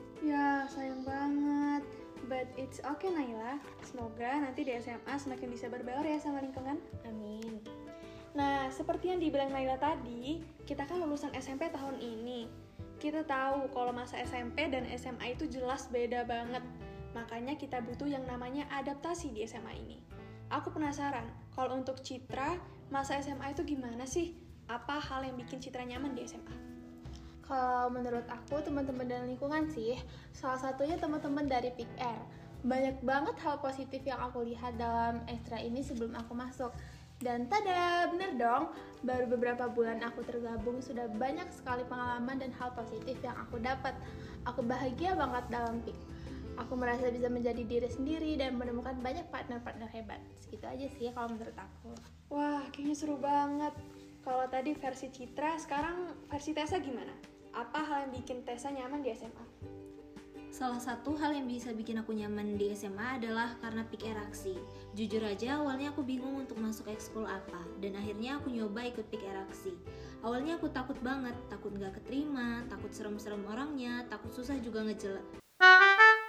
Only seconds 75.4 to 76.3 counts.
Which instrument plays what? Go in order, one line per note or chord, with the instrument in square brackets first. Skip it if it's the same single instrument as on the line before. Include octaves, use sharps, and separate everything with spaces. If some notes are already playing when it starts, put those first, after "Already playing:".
[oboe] F#4
G4
A4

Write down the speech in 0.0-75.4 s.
Ya, sayang banget. But it's okay Naila. Semoga nanti di SMA semakin bisa berbaur ya sama lingkungan. Amin Nah, seperti yang dibilang Naila tadi, kita kan lulusan SMP tahun ini. Kita tahu kalau masa SMP dan SMA itu jelas beda banget. Makanya kita butuh yang namanya adaptasi di SMA ini. Aku penasaran, kalau untuk Citra, masa SMA itu gimana sih? Apa hal yang bikin Citra nyaman di SMA? Kalau menurut aku teman-teman dan lingkungan sih, salah satunya teman-teman dari Air. Banyak banget hal positif yang aku lihat dalam ekstra ini sebelum aku masuk. Dan tada, bener dong, baru beberapa bulan aku tergabung sudah banyak sekali pengalaman dan hal positif yang aku dapat. Aku bahagia banget dalam PIK. Aku merasa bisa menjadi diri sendiri dan menemukan banyak partner-partner hebat. Segitu aja sih kalau menurut aku. Wah, kayaknya seru banget. Kalau tadi versi Citra, sekarang versi Tessa gimana? Apa hal yang bikin Tessa nyaman di SMA? Salah satu hal yang bisa bikin aku nyaman di SMA adalah karena pick eraksi. Jujur aja awalnya aku bingung untuk masuk ekskul apa dan akhirnya aku nyoba ikut pick eraksi. Awalnya aku takut banget, takut gak keterima, takut serem-serem orangnya, takut susah juga ngejel